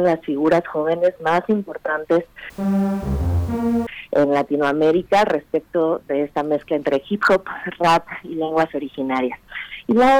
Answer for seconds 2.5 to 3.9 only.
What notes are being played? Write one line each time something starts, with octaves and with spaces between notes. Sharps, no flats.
G3
C#2
F2
A#3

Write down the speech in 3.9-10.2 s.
en Latinoamérica respecto de esta mezcla entre hip hop, rap y lenguas originarias. Y la